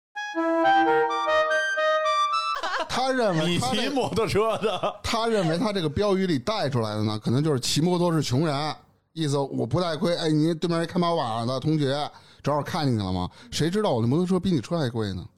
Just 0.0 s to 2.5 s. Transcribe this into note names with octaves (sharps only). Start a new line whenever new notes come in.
G#5
E4
G5
A#4
D6
D#5
G6
D#5
D6
E6